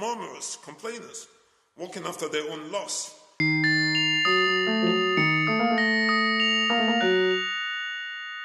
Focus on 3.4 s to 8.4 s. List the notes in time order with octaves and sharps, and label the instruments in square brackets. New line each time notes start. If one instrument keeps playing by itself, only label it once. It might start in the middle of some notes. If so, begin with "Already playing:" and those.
Already playing: [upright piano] D#3 [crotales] C7
[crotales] A6
F7
[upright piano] F#3 [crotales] D#6
[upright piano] F#3
[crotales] A#6
[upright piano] A3
F3
[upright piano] F#3 [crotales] F7
[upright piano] D#3 [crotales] C#7
[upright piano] A3 [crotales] D#6
[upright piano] A#3
A3
[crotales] A#6
D#6
F7
[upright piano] A#3 [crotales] D#6
[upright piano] A3
A#3
[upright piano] F#3 [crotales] F#6
[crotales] F7